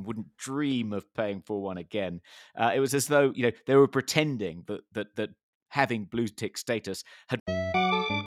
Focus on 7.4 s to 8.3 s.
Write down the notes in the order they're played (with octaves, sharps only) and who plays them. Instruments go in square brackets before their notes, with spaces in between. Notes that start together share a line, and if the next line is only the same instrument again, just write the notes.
[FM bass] F#2 [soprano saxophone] E5
[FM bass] F#3 [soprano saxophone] F#5 [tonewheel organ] D6
[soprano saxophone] A4
[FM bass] G#2 [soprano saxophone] D4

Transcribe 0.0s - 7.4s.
wouldn't dream of paying for one again. Uh, it was as though you know they were pretending that that that having blue tick status had